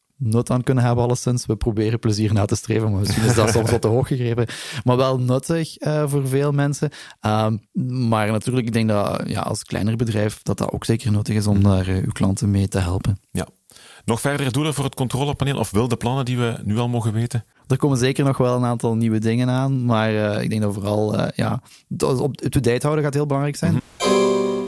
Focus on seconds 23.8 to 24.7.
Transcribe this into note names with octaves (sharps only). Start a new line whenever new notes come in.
B2 G3 G#4 C5 E5 G5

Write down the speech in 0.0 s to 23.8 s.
nut aan kunnen hebben, alleszins. We proberen plezier na te streven, maar misschien is dat soms wat te hoog gegrepen. Maar wel nuttig eh, voor veel mensen. Ehm, maar natuurlijk, ik denk dat ja, als kleiner bedrijf dat dat ook zeker nodig is om daar eh, uw klanten mee te helpen. Ja. Nog verdere doelen voor het controlepaneel of wilde plannen die we nu al mogen weten? Er komen zeker nog wel een aantal nieuwe dingen aan, maar eh, ik denk dat vooral eh, ja, op up-to-date houden gaat heel belangrijk zijn.